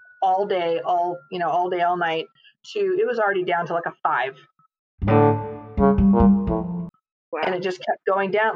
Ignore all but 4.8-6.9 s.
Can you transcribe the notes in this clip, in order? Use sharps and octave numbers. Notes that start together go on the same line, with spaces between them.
G2
A2 D3
C#3 G3
G3
A#2
G3
A2 F3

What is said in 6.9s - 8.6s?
Wow. And it just kept going down.